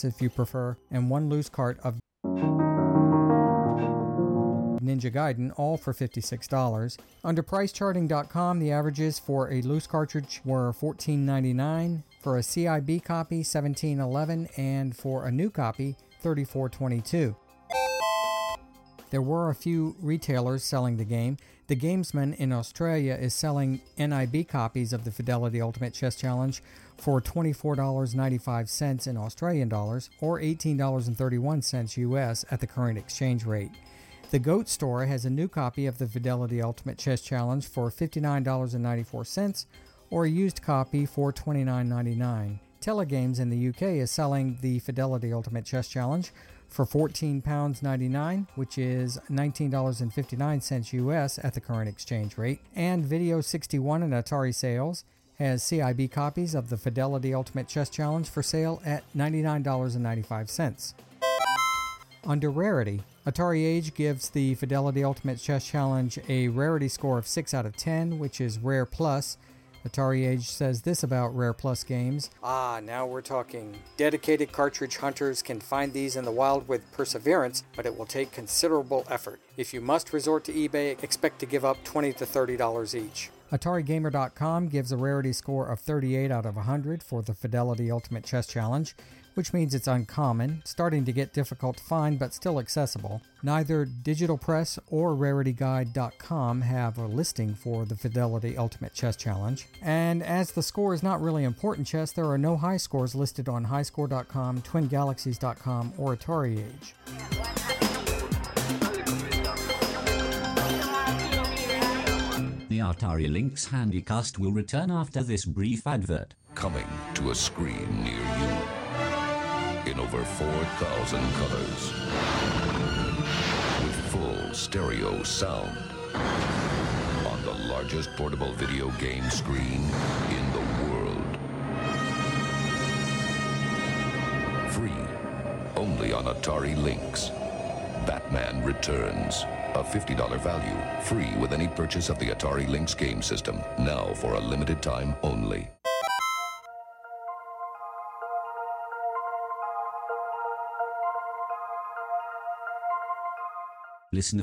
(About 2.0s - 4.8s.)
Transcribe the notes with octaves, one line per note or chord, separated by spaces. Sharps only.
F#2
D#3
D#4
F#2
D#3
D#3
A#3
D#3
A#2
A#3
A#3
F3
A#2
A#2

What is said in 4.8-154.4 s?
Ninja Gaiden, all for $56. Under PriceCharting.com, the averages for a loose cartridge were $14.99, for a CIB copy $17.11, and for a new copy $34.22. There were a few retailers selling the game. The Gamesman in Australia is selling NIB copies of the Fidelity Ultimate Chess Challenge for $24.95 in Australian dollars or $18.31 US at the current exchange rate. The Goat Store has a new copy of the Fidelity Ultimate Chess Challenge for $59.94 or a used copy for $29.99. Telegames in the UK is selling the Fidelity Ultimate Chess Challenge for £14.99, which is $19.59 US at the current exchange rate. And Video 61 and Atari Sales has CIB copies of the Fidelity Ultimate Chess Challenge for sale at $99.95. Under rarity, Atari Age gives the Fidelity Ultimate Chess Challenge a rarity score of 6 out of 10, which is Rare Plus. Atari Age says this about Rare Plus games. Ah, now we're talking. Dedicated cartridge hunters can find these in the wild with perseverance, but it will take considerable effort. If you must resort to eBay, expect to give up 20 to $30 each. AtariGamer.com gives a rarity score of 38 out of 100 for the Fidelity Ultimate Chess Challenge, which means it's uncommon, starting to get difficult to find but still accessible. Neither Digital Press or RarityGuide.com have a listing for the Fidelity Ultimate Chess Challenge. And as the score is not really important chess, there are no high scores listed on highscore.com, twingalaxies.com, or Atari Age. The Atari Lynx Handycast will return after this brief advert. Coming to a screen near you in over 4,000 colors. With full stereo sound. On the largest portable video game screen in the world. Free. Only on Atari Lynx. Batman Returns. A $50 value, free with any purchase of the Atari Lynx game system, now for a limited time only. Listener